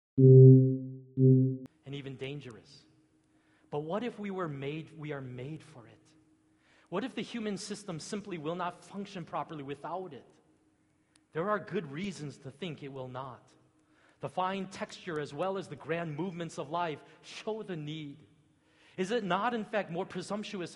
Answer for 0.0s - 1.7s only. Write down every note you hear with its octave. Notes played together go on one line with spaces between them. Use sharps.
C3
C3